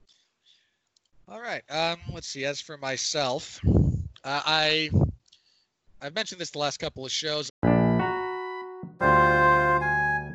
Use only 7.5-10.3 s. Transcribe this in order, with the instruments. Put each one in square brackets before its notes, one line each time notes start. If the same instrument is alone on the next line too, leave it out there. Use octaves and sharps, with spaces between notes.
[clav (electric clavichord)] A#1 D4 [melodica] B5
[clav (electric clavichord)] F#4 A#5
[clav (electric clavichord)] D2 G3 [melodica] F4 C5
[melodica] G#5